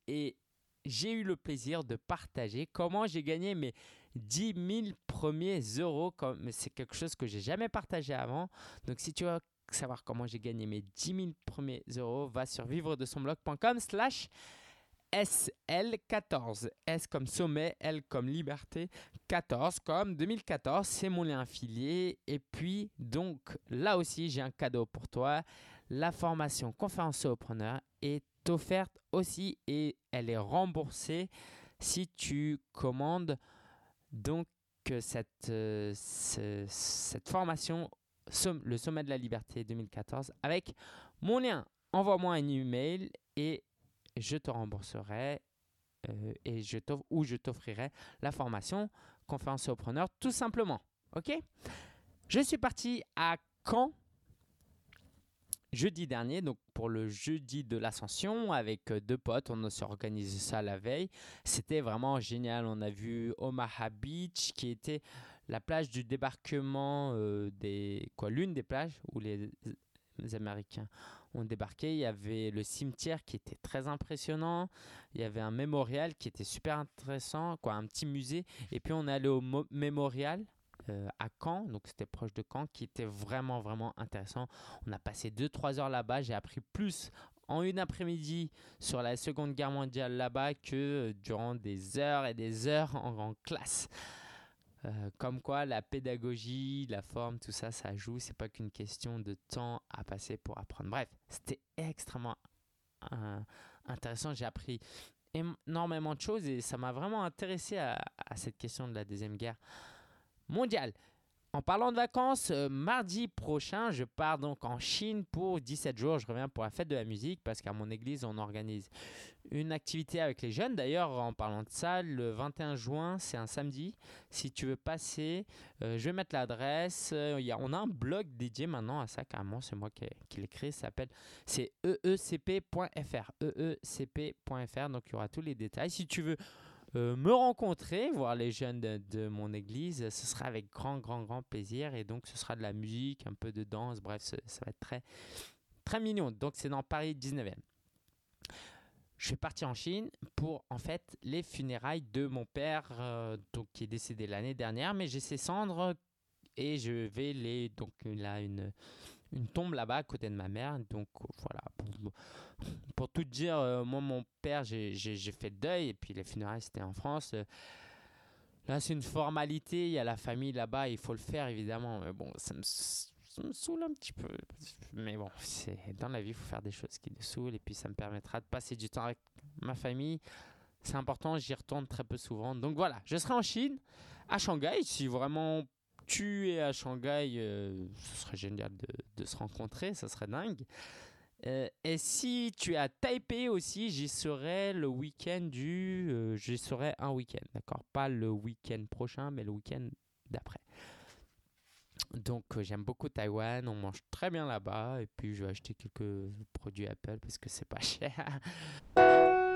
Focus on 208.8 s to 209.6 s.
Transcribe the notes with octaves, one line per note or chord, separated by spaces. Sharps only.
E3 F#4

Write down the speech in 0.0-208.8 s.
Et j'ai eu le plaisir de partager comment j'ai gagné mes 10 000 premiers euros. C'est quelque chose que j'ai jamais partagé avant. Donc si tu veux savoir comment j'ai gagné mes 10 000 premiers euros, va sur vivre de son blog.com slash SL14. S comme sommet, L comme liberté, 14 comme 2014. C'est mon lien affilié. Et puis, donc, là aussi, j'ai un cadeau pour toi. La formation conférence preneur est offerte aussi et elle est remboursée si tu commandes donc cette, euh, cette formation le sommet de la liberté 2014 avec mon lien. Envoie-moi un email et je te rembourserai euh, et je ou je t'offrirai la formation conférence preneur tout simplement. Ok? Je suis parti à Caen jeudi dernier, donc pour le jeudi de l'ascension avec euh, deux potes. On s'est organisé ça la veille. C'était vraiment génial. On a vu Omaha Beach qui était la plage du débarquement euh, des quoi l'une des plages où les, Américains ont débarqué. Il y avait le cimetière qui était très impressionnant. Il y avait un mémorial qui était super intéressant, quoi, un petit musée. Et puis on est allé au mémorial euh, à Caen, donc c'était proche de Caen, qui était vraiment, vraiment intéressant. On a passé 2-3 heures là-bas, j'ai appris plus en une après-midi sur la Seconde Guerre mondiale là-bas que durant des heures et des heures en, classe. Euh, comme quoi la pédagogie, la forme, tout ça, ça joue. C'est pas qu'une question de temps à passer pour apprendre. Bref, c'était extrêmement intéressant. J'ai appris énormément de choses et ça m'a vraiment intéressé à, cette question de la deuxième guerre mondiale. En parlant de vacances, euh, mardi prochain, je pars donc en Chine pour 17 jours. Je reviens pour la fête de la musique parce qu'à mon église, on organise une activité avec les jeunes. D'ailleurs, en parlant de ça, le 21 juin, c'est un samedi. Si tu veux passer, euh, je vais mettre l'adresse. Euh, on a un blog dédié maintenant à ça, carrément. C'est moi qui, qui l'ai. Ça s'appelle c'est eecp.fr. eecp.fr. Donc, il y aura tous les détails. Si tu veux euh, me rencontrer, voir les jeunes de, mon église, ce sera avec grand, grand, grand plaisir. Et donc, ce sera de la musique, un peu de danse, bref, ça, va être très, très mignon. Donc, c'est dans Paris 19e. Je suis parti en Chine pour en fait les funérailles de mon père, euh, donc qui est décédé l'année dernière, mais j'ai ses cendres et je vais les donc là une une tombe là-bas à côté de ma mère. Donc voilà pour, tout dire euh, moi mon père j'ai fait deuil et puis les funérailles c'était en France. Là c'est une formalité il y a la famille là-bas il faut le faire évidemment mais bon ça me, saoule un petit peu mais bon dans la vie il faut faire des choses qui nous saoulent et puis ça me permettra de passer du temps avec ma famille. C'est important, j'y retourne très peu souvent. Donc voilà, je serai en Chine, à Shanghai, si vraiment tu es à Shanghai, euh, ce serait génial de, se rencontrer, ça serait dingue. Euh, et si tu es à Taipei aussi, j'y serai le week-end du. Euh, j'y serai un week-end, d'accord Pas le week-end prochain, mais le week-end d'après. Donc j'aime beaucoup Taïwan, on mange très bien là-bas et puis je vais acheter quelques produits Apple parce que c'est pas cher.